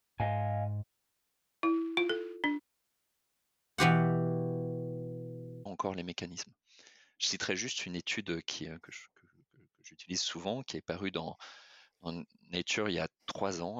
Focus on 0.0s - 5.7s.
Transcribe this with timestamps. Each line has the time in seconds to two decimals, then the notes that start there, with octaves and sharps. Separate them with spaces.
0.20 G#2 D#5 F5 G#5
1.63 E4
1.97 F4
2.09 A4
2.44 D4
3.78 B2 E3 G4 F#5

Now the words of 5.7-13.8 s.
encore les mécanismes. Je citerai juste une étude qui, euh, que j'utilise souvent, qui est parue dans, en Nature il y a trois ans